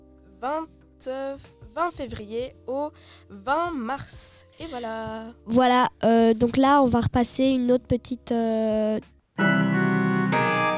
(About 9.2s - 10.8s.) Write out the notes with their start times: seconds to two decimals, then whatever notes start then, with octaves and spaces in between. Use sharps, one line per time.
9.38 D#2 C3 E3 G3 E5 B5 F#6
9.72 F#4
10.32 B1 D#3 G#4 D6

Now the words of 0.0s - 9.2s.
20, euh, 20 février au 20 mars. Et voilà. Voilà, euh, donc là, on va repasser une autre petite. euh,